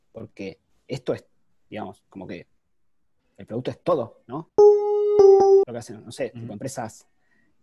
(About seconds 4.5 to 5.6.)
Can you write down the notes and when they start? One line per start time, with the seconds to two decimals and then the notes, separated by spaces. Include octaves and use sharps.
4.58 G#4
5.19 G4
5.40 G4